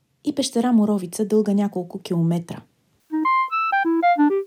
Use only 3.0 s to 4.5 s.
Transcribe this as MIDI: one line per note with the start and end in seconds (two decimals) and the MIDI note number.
3.13 3.22 63
3.25 3.43 84
3.52 3.69 88
3.72 3.83 79
3.85 3.97 64
4.03 4.13 77
4.18 4.29 62
4.30 4.40 67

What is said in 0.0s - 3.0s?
и пещера Моровица дълга няколко километра.